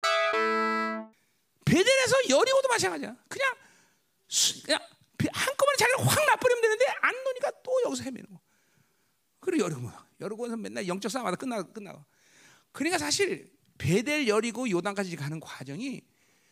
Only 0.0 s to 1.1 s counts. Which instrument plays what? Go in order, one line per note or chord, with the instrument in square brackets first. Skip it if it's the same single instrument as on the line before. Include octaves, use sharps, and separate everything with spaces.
[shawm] G#4 [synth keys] E5 F#5 D6
[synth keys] A3 [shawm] E4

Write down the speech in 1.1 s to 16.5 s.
베델에서 여리고도 마찬가지야. 그냥, 수, 그냥 한꺼번에 자기를 확 놔버리면 되는데 안 노니까 또 여기서 헤매는 거. 그리고 여리고 여리고는 맨날 영적 싸움하다 끝나 끝나고. 그러니까 사실 베델 여리고 요단까지 가는 과정이